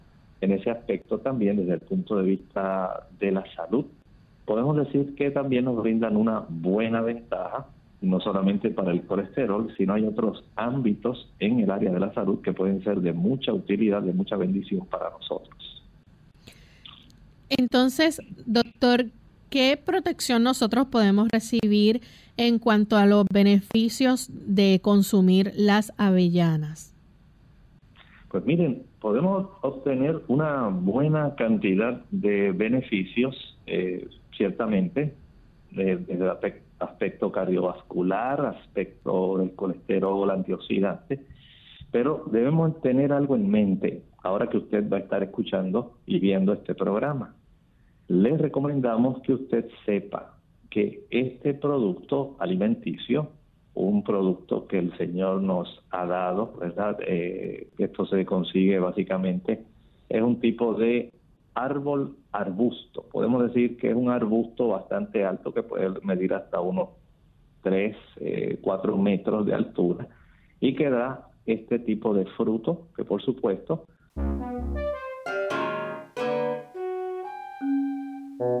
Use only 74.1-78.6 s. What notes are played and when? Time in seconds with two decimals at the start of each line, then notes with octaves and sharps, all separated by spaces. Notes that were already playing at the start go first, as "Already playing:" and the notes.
74.16 C#2
74.39 B3
74.58 C#2
74.75 D5
74.93 C5
75.26 G3 F5
75.50 A#2 D#3 F#3 G#3 C#4 F4
76.17 D3 A#3 B3 B4
76.74 F#4
77.24 G5 G#5
77.61 C#4
78.40 B2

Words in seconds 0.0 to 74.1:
en ese aspecto también desde el punto de vista de la salud. Podemos decir que también nos brindan una buena ventaja, no solamente para el colesterol, sino hay otros ámbitos en el área de la salud que pueden ser de mucha utilidad, de mucha bendición para nosotros. Entonces, doctor, ¿qué protección nosotros podemos recibir en cuanto a los beneficios de consumir las avellanas? Pues miren, podemos obtener una buena cantidad de beneficios, eh, ciertamente, desde el aspecto cardiovascular, aspecto del colesterol antioxidante, pero debemos tener algo en mente ahora que usted va a estar escuchando y viendo este programa. Le recomendamos que usted sepa que este producto alimenticio un producto que el Señor nos ha dado, ¿verdad? Eh, esto se consigue básicamente, es un tipo de árbol arbusto. Podemos decir que es un arbusto bastante alto que puede medir hasta unos 3, 4 eh, metros de altura y que da este tipo de fruto que por supuesto